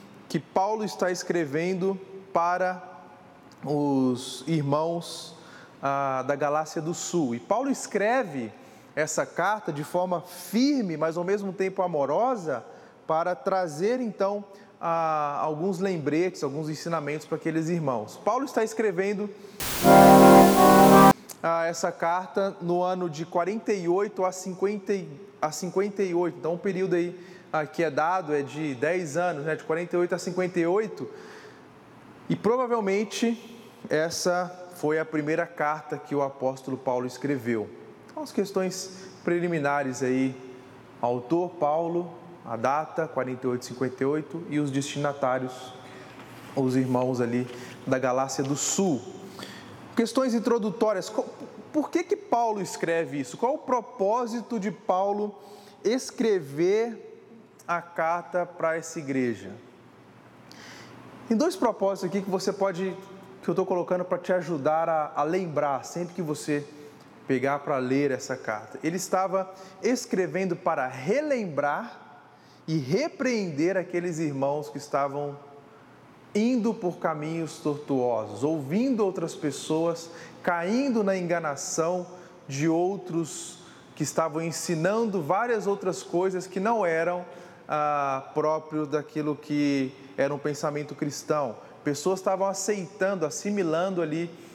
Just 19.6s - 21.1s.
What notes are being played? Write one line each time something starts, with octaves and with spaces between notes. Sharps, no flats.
D#3 G3 C4 F4
F4
D#3 G3 C4 F#4
G4